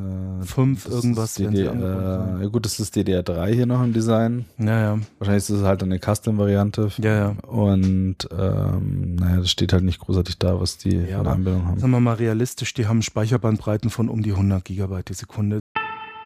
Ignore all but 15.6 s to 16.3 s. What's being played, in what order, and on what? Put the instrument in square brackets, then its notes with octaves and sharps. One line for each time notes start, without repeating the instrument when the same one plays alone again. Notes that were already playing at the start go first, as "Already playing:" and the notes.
[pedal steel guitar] A4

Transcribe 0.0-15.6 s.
äh, 5 das irgendwas, DDR, ja gut, das ist DDR3 hier noch im Design. Ja, ja, Wahrscheinlich ist es halt eine Custom-Variante. ja, ja. Und ähm, naja, das steht halt nicht großartig da, was die Ja, aber Anbindung haben. Sagen wir mal realistisch, die haben Speicherbandbreiten von um die 100 Gigabyte die Sekunde.